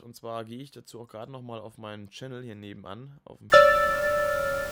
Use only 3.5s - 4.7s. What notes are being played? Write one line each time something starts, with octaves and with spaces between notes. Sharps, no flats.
C#5 D5 E6 F6 A6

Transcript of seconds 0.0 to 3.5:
Und zwar gehe ich dazu auch gerade nochmal auf meinen Channel hier nebenan, auf dem